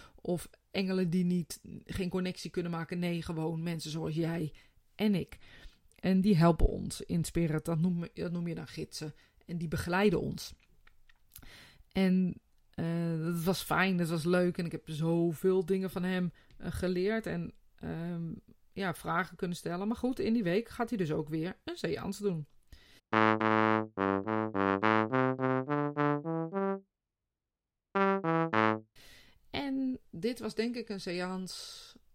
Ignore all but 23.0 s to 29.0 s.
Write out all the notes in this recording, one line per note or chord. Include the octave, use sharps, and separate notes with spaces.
A2
A2
G2
A2
G2
A2
C3
C3
D3
D3
E3
G3
G3
E3
A2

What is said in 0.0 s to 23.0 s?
Of engelen die niet, geen connectie kunnen maken. Nee, gewoon mensen zoals jij en ik. En die helpen ons in spirit. Dat noem, dat noem je dan gidsen. En die begeleiden ons. En uh, dat was fijn, dat was leuk. En ik heb zoveel dingen van hem uh, geleerd. En um, ja, vragen kunnen stellen. Maar goed, in die week gaat hij dus ook weer een seance doen.